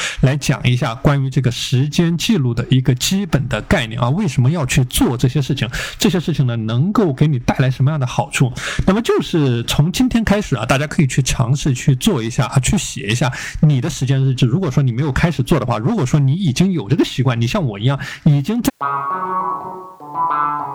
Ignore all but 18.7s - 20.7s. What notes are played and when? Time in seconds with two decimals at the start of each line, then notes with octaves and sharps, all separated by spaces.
18.81 C#3
19.10 F#3
19.25 F#3
19.40 E3
19.50 D3
19.61 F#3
20.00 D3
20.15 E3
20.30 D3
20.59 C#3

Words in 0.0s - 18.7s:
来讲一下关于这个时间记录的一个基本的概念啊，为什么要去做这些事情？这些事情呢，能够给你带来什么样的好处？那么就是从今天开始啊，大家可以去尝试去做一下啊，去写一下你的时间日志。如果说你没有开始做的话，如果说你已经有这个习惯，你像我一样已经在。